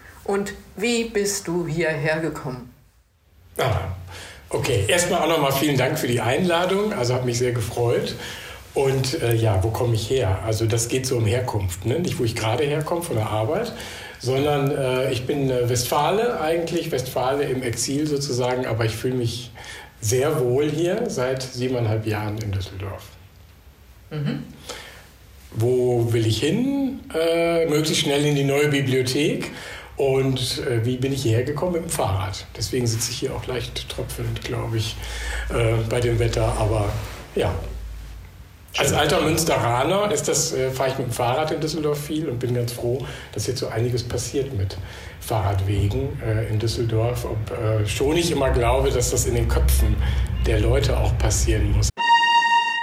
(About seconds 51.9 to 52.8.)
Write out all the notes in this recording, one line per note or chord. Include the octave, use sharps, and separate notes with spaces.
A#5